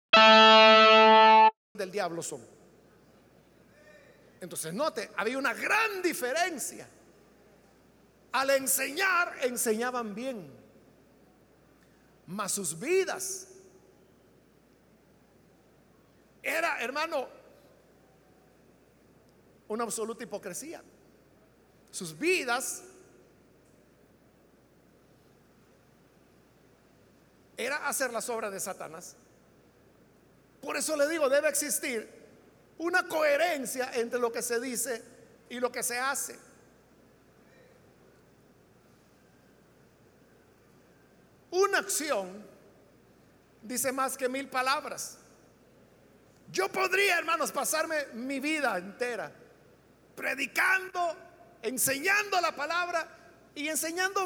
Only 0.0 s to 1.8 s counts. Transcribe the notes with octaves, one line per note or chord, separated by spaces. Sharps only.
A4 E5